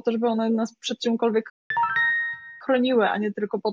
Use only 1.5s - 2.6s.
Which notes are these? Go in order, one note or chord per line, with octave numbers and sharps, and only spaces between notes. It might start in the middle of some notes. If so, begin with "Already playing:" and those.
A6
A#5
E6
G6
A#6